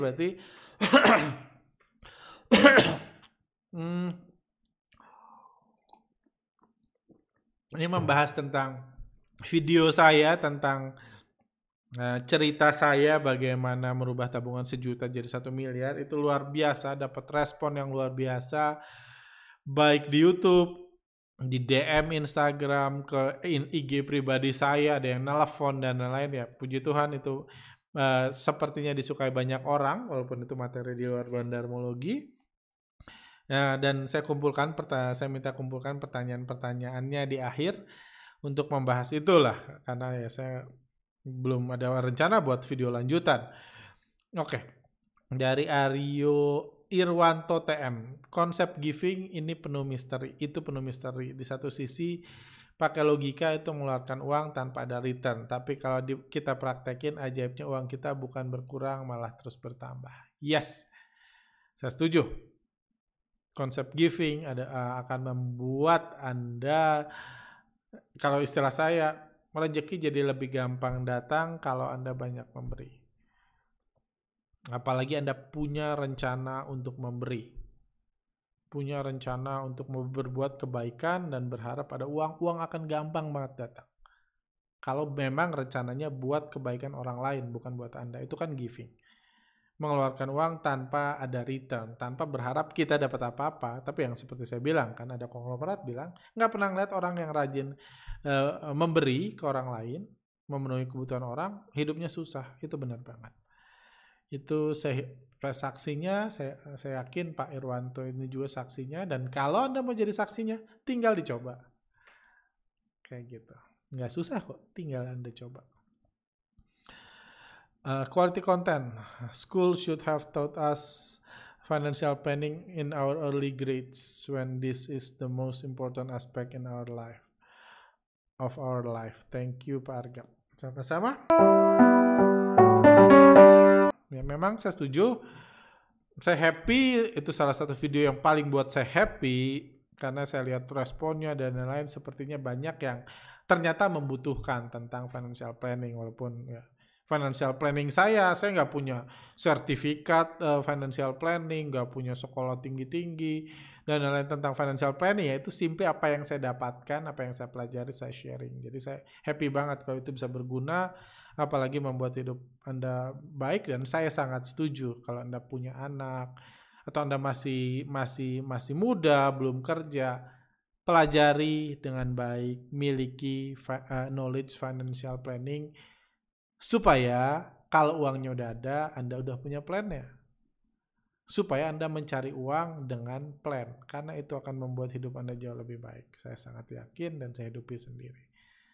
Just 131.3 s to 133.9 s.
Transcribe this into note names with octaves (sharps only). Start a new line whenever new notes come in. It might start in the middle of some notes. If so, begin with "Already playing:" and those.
Already playing: E4
G3
B3
G3
A2 F#4
D4
G3
C#4
G3 D4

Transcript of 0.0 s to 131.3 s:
berarti Hmm. Ini membahas tentang video saya tentang uh, cerita saya bagaimana merubah tabungan sejuta jadi satu miliar itu luar biasa dapat respon yang luar biasa baik di YouTube di DM Instagram ke IG pribadi saya ada yang nelfon dan lain-lain ya puji Tuhan itu uh, sepertinya disukai banyak orang walaupun itu materi di luar bandarmologi. Nah, dan saya kumpulkan saya minta kumpulkan pertanyaan-pertanyaannya di akhir untuk membahas itulah karena ya saya belum ada rencana buat video lanjutan. Oke. Dari Aryo Irwanto TM, konsep giving ini penuh misteri, itu penuh misteri. Di satu sisi pakai logika itu mengeluarkan uang tanpa ada return, tapi kalau di, kita praktekin ajaibnya uang kita bukan berkurang malah terus bertambah. Yes. Saya setuju konsep giving ada uh, akan membuat Anda kalau istilah saya rezeki jadi lebih gampang datang kalau Anda banyak memberi. Apalagi Anda punya rencana untuk memberi. Punya rencana untuk berbuat kebaikan dan berharap ada uang, uang akan gampang banget datang. Kalau memang rencananya buat kebaikan orang lain, bukan buat Anda, itu kan giving mengeluarkan uang tanpa ada return, tanpa berharap kita dapat apa-apa. Tapi yang seperti saya bilang, kan ada konglomerat bilang, nggak pernah lihat orang yang rajin uh, memberi ke orang lain, memenuhi kebutuhan orang, hidupnya susah. Itu benar banget. Itu saya saksinya, saya, saya yakin Pak Irwanto ini juga saksinya. Dan kalau Anda mau jadi saksinya, tinggal dicoba. Kayak gitu. Nggak susah kok, tinggal Anda coba. Uh, quality content. School should have taught us financial planning in our early grades when this is the most important aspect in our life of our life. Thank you Pak Arga. Sama-sama.